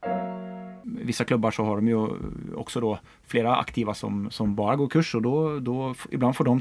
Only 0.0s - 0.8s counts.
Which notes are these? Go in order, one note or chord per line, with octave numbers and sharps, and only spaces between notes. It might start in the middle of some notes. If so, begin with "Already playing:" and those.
F#3 A#3 A#4 C#5 E5 F5